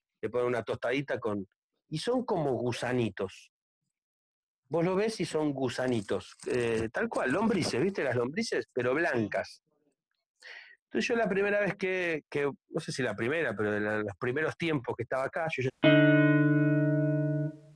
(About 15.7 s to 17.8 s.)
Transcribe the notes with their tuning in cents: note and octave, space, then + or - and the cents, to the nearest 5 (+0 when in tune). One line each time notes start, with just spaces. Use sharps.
D3 +0 D#4 +10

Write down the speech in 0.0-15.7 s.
te ponen una tostadita con... Y son como gusanitos, vos lo ves y son gusanitos, eh, tal cual, lombrices, ¿viste? Las lombrices, pero blancas. Entonces yo la primera vez que, no sé si la primera, pero de los primeros tiempos que estaba acá, yo ya